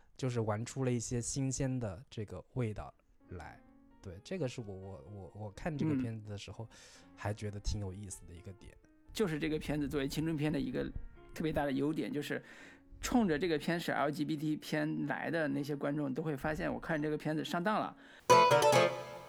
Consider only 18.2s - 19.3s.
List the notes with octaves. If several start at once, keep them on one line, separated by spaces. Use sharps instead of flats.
F3 A3 B4
D3 A#4
A4
F3 A3 G#4